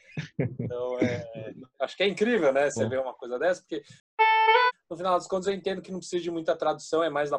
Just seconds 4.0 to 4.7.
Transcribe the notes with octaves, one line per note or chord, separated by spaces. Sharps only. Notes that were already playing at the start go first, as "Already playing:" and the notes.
A4
A4
B4